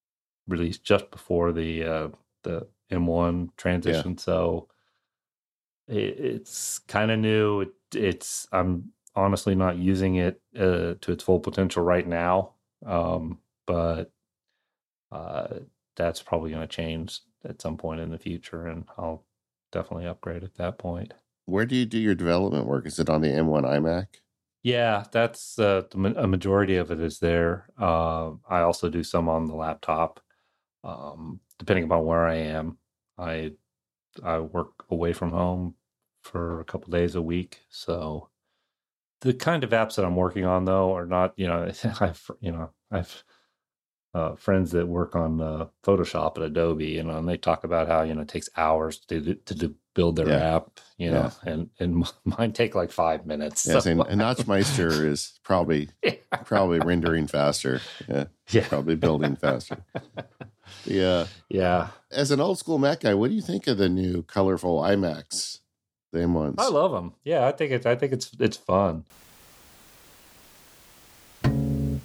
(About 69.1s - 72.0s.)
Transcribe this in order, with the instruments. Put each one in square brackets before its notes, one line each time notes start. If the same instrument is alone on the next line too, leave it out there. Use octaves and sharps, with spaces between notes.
[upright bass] D2 C#3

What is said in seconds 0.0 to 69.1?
released just before the uh, the M1 transition. So it, it's kind of new. It, it's I'm honestly not using it uh, to its full potential right now, um, but uh, that's probably going to change at some point in the future, and I'll definitely upgrade at that point. Where do you do your development work? Is it on the M1 iMac? Yeah, that's uh, a majority of it is there. Uh, I also do some on the laptop, um, depending upon where I am. I I work away from home for a couple days a week, so the kind of apps that I'm working on though are not. You know, I've you know I've uh, friends that work on uh, Photoshop at Adobe, you know, and they talk about how you know it takes hours to do, to do, build their Yeah. app, you know, and and mine take like five minutes. Yes, so- and, and Notchmeister is probably probably rendering faster. Yeah, yeah, probably building faster. Yeah. yeah. As an old school Mac guy, what do you think of the new colorful iMacs? The M1s. I love them. Yeah, I think it's I think it's it's fun.